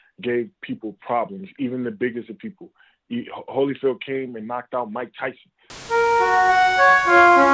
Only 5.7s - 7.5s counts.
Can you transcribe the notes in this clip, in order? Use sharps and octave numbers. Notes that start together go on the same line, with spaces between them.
A#4
F#4
F#5
C#5
F4
C#4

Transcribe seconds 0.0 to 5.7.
gave people problems, even the biggest of people. Holyfield came and knocked out Mike Tyson